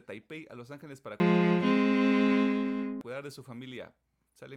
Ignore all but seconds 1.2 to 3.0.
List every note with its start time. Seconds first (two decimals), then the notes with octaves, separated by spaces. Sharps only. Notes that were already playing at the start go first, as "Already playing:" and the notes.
Already playing: F3 G#3
1.64 G#3 C4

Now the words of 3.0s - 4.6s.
cuidar de su familia. Sale